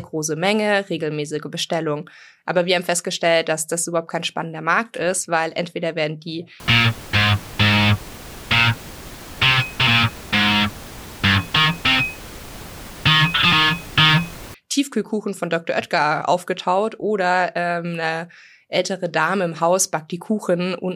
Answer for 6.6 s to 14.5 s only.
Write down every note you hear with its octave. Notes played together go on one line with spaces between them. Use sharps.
A#2
G#2
G#2
A#2
C3
C3
A#2
G#2
G2
D#3
C3
D#3
F3
D#3
D#3